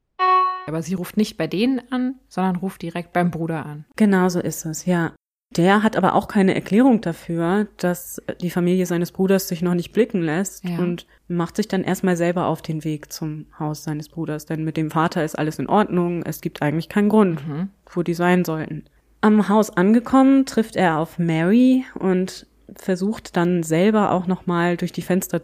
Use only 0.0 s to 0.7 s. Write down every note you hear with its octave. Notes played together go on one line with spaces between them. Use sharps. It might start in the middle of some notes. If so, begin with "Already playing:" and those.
F#4